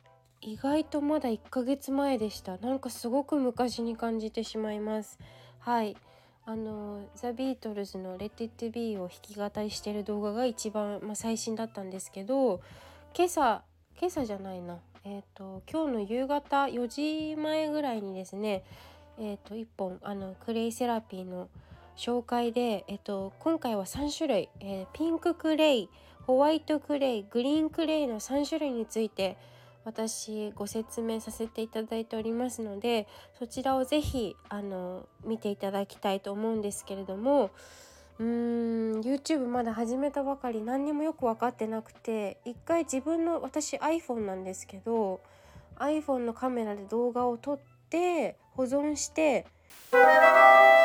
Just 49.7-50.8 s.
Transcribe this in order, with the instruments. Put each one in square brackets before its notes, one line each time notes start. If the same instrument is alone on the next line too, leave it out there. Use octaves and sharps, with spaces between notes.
[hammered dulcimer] C4 [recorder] B4
[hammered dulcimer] D#4 [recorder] D#5
[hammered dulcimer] D#4
[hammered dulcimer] F#4 [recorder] E5
[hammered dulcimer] G4 [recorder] E5
[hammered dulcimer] G4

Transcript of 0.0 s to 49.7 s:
意外とまだ1ヶ月前でした。なんかすごく昔に感じてしまいます。はい。あのザ・ビートルズの「Let It Be」を弾き語りしてる動画が一番、まあ、最新だったんですけど 今朝今朝じゃないな。えっ、ー、と今日の夕方4時前ぐらいにですね えっ、ー、と1本あのクレイセラピーの 紹介で、えっ、ー、と、今回は3種類、えピンククレイ ホワイトクレイグリーンクレイの3種類について 私ご説明させていただいておりますのでそちらを是非あの見ていただきたいと思うんですけれども うーん YouTube まだ始めたばかり何にもよく分かってなくて一回自分の私 iPhone なんですけど iPhone のカメラで動画を撮って保存して